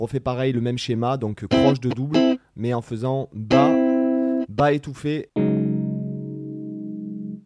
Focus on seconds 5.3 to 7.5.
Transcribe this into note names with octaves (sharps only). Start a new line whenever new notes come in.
C#3 F#3 G#3 D#4